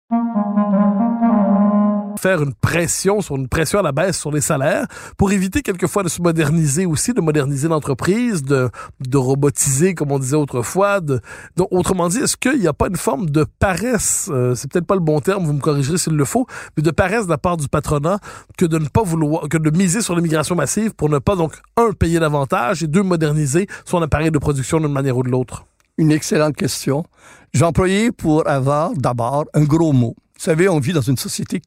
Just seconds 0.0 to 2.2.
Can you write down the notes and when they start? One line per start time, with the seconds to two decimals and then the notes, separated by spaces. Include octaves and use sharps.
0.12 A#3
0.35 G#3
0.56 G#3
0.72 G3
0.78 G#3
0.99 A#3
1.22 A#3
1.31 G#3
1.41 G3
1.51 G#3